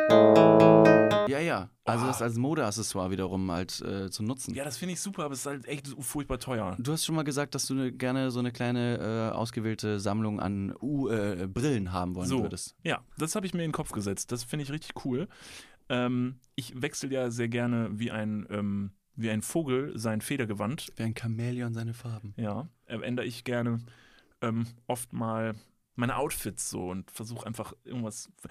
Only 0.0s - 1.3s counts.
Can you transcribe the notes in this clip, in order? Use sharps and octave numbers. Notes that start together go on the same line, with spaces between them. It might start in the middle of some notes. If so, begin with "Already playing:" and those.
Already playing: D#4
A2 G#3
E3
E3
D#4
G#3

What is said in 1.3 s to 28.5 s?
Ja, ja. Also Oh. das als Modeaccessoire wiederum halt äh, zu nutzen. Ja, das finde ich super, aber es ist halt echt furchtbar teuer. Du hast schon mal gesagt, dass du ne, gerne so eine kleine äh, ausgewählte Sammlung an U äh, Brillen haben wollen So, würdest. ja, das habe ich mir in den Kopf gesetzt. Das finde ich richtig cool. Ähm, ich wechsle ja sehr gerne wie ein, ähm, wie ein Vogel sein Federgewand. Wie ein Chamäleon seine Farben. Ja, äh, ändere ich gerne ähm, oft mal meine Outfits so und versuche einfach irgendwas.